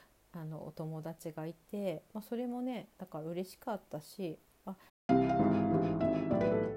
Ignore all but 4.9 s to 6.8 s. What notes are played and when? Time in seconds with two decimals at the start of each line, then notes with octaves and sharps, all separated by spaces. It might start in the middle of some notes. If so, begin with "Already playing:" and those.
5.09 C2 C3 E3 F5
5.29 F5
5.39 G#1 G#2 E3
5.70 A1 G#2 E3
6.00 G#1 G#2 E3 E5
6.31 B1 A2 E3 D5
6.41 B4
6.51 A4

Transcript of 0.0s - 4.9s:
あのお友達がいて、まあ、それもねだから嬉しかったしあ